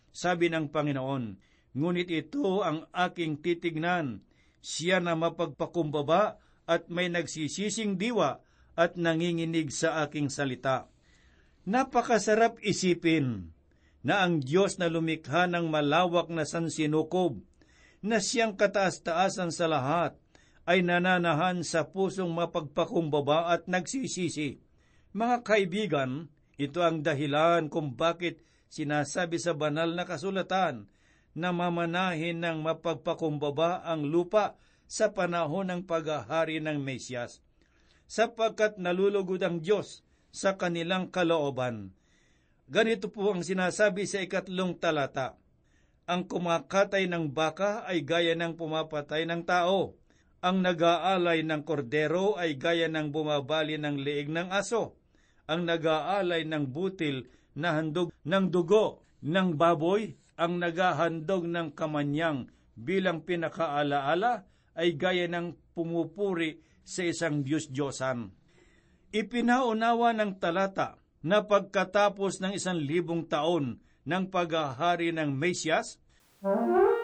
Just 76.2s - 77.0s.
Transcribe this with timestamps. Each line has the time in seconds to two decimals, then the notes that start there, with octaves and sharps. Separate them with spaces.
76.44 G3
76.55 A#3
76.66 F4
76.77 G4
76.86 A#4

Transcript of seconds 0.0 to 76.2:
sabi ng Panginoon. Ngunit ito ang aking titignan, siya na mapagpakumbaba at may nagsisising diwa at nanginginig sa aking salita. Napakasarap isipin na ang Diyos na lumikha ng malawak na sansinukob, na siyang kataas-taasan sa lahat, ay nananahan sa pusong mapagpakumbaba at nagsisisi. Mga kaibigan, ito ang dahilan kung bakit sinasabi sa banal na kasulatan na mamanahin ng mapagpakumbaba ang lupa sa panahon ng paghahari ng Mesyas, sapagkat nalulugod ang Diyos sa kanilang kalooban Ganito po ang sinasabi sa ikatlong talata. Ang kumakatay ng baka ay gaya ng pumapatay ng tao. Ang nag-aalay ng kordero ay gaya ng bumabali ng liig ng aso. ang nag-aalay ng butil na handog ng dugo ng baboy, ang naghahandog ng kamanyang bilang pinakaalaala ay gaya ng pumupuri sa isang Diyos-Diyosan. Ipinaunawa ng talata na pagkatapos ng isang libong taon ng paghahari ng Mesyas,